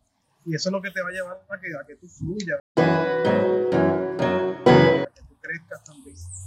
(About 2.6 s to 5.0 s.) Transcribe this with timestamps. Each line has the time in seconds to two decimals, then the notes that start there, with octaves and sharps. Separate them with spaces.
2.77 F#2 E3 F#4 B4
3.25 G#2 F#3
3.72 F#2 E3
4.19 F#2 F#3
4.66 F#2 C#3 E3 F#4 B4